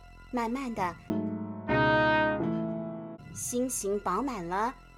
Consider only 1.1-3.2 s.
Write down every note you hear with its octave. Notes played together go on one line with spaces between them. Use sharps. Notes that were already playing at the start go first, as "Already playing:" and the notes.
Already playing: G#2 F#3 A3
C#2 B2 G#3 D#4
E3 A3 E4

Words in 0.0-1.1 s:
慢慢的，